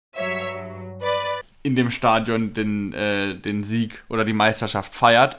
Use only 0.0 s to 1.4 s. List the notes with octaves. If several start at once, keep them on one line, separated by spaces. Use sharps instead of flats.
G2 F#3 C#5 E5
B4 D5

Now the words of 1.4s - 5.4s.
in dem Stadion den, äh, den Sieg oder die Meisterschaft feiert.